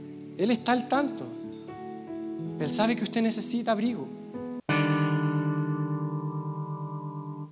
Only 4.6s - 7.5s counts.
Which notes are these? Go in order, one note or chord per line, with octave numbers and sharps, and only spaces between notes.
D3 D#3 G3 D4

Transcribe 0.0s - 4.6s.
Él está al tanto. Él sabe que usted necesita abrigo.